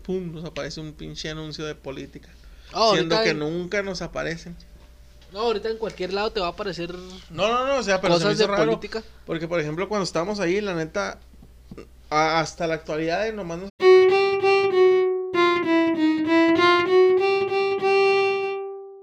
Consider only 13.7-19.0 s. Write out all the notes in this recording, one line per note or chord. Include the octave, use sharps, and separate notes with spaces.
F#4
G4
G4
F#4
F4
E4
D#4
E4
F4
F#4
G4
G4
G4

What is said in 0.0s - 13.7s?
¡pum!, nos aparece un pinche anuncio de política. Ah, siendo que en- nunca nos aparecen. No, ahorita en cualquier lado te va a aparecer No, no, no, o sea, pero se me cosas de hizo raro. política. Porque, por ejemplo, cuando estábamos ahí, la neta, hasta la actualidad eh, nomás nos